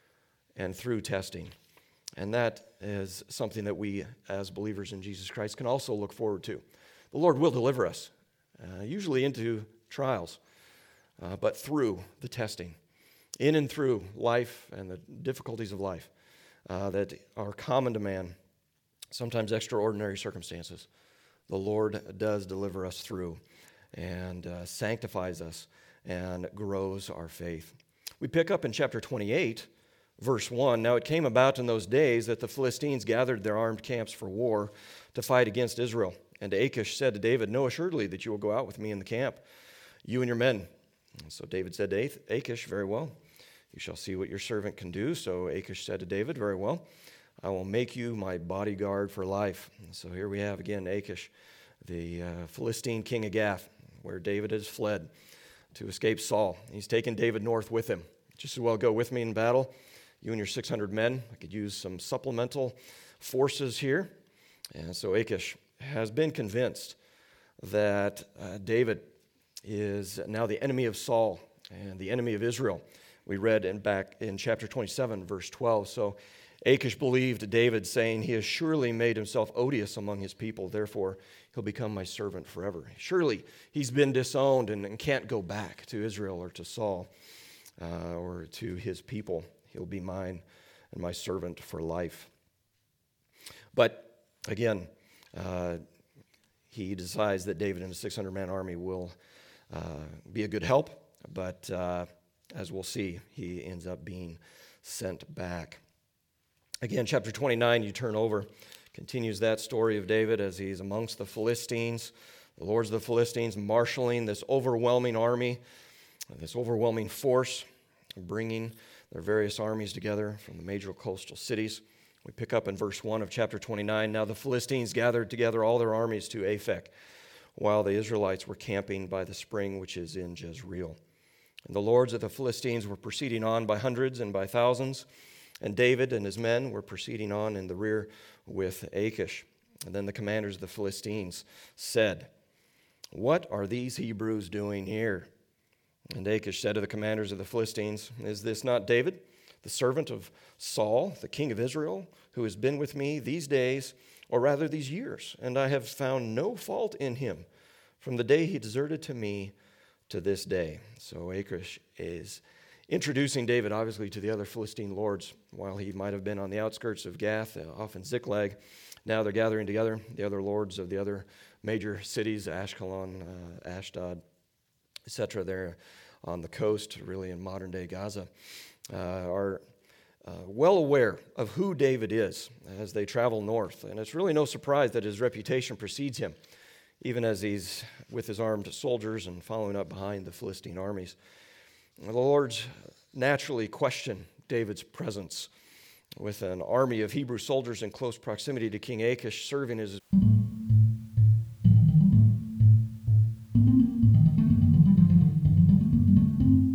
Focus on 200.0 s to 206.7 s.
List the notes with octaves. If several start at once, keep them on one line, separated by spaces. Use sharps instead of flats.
G3
A2 A3
A2
A2
A2 F3
D3
D#3
D#3
G3
A2 A3
A2
A2
A2 A#3
C4
A#3
A2 A3
D#3
D#3
A3
G2 A#3
D#3
D3 F3
G3
G2 F3
F3
D3 D#3
G2 D#3
F3
D3 G3
A3
G2 A#3
G3
D3 A3
G2 C4